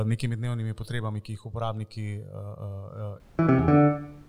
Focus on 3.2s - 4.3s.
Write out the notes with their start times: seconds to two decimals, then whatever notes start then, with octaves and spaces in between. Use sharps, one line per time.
3.39 E3
3.49 C3
3.58 E2
3.68 D3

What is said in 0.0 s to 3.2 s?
nekimi dnevnimi potrebami, ki jih uporabniki uh, uh,